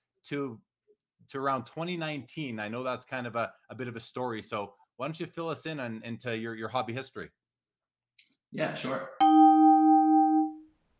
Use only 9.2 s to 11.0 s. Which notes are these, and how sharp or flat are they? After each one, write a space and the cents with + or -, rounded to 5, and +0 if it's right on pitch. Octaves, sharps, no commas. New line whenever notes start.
D#4 +0 G5 +0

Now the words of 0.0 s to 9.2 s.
to to around 2019. I know that's kind of a, a bit of a story. So, why don't you fill us in on into your your hobby history? Yeah, sure.